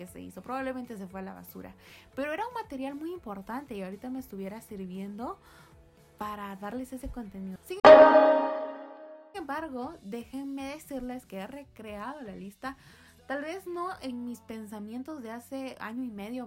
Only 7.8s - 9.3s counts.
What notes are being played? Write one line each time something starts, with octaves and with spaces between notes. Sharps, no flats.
C#4 D#4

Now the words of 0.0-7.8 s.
qué se hizo, probablemente se fue a la basura, pero era un material muy importante y ahorita me estuviera sirviendo para darles ese contenido. Sin